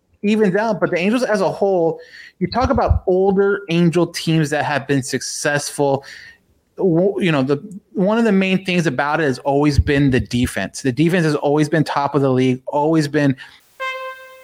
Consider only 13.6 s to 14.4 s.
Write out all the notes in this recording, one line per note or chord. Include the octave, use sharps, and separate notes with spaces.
C5